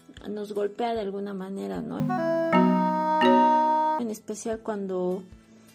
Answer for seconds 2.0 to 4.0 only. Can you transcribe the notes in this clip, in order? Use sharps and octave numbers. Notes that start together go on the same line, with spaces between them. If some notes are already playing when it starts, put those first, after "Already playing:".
Already playing: D#3 G#3 B3
F#4
E4
F#3 B3 D#4 F#4
B3 F#4 C#5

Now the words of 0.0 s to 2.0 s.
nos golpea de alguna manera, ¿no?